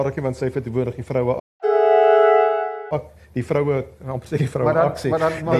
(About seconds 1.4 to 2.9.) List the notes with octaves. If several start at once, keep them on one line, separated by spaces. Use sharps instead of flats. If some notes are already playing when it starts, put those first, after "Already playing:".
G#4 A4 E5 F#5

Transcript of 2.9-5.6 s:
ak die vroue amper sê die vroue Maar aksie. maar dan- maar